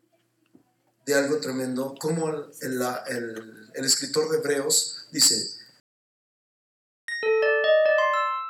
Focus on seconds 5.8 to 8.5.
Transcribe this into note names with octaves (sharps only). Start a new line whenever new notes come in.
A#6
A4
D5
D#5
D5
C6
E6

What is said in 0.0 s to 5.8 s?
de algo tremendo, como el, escritor de Hebreos dice